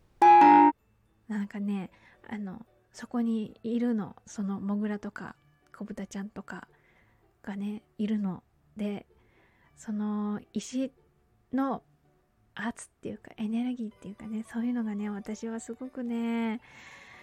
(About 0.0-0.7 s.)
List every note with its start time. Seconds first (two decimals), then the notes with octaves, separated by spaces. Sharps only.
0.22 F4 G#5
0.41 D4 A#5